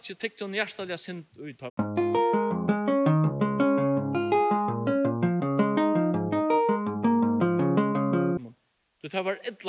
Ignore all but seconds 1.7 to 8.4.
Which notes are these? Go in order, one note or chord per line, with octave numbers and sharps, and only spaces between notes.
G#2
F4
A#4
G#3
F2
G#3
C#4
D#3
C#2
G#3
C#4
C#3
G#2
F4
G#4
G#3
A#2
C#4
A#2
F3
C#3
G#3
D#4
F3
G#2
D#4
A#4
G#3
G#2
A#3
G#2
F3
C#3
G#3
C#3
F3